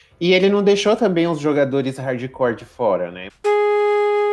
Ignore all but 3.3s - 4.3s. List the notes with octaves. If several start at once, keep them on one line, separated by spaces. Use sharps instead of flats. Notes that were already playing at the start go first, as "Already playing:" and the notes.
G#4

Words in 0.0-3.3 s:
E ele não deixou também os jogadores hardcore de fora, né?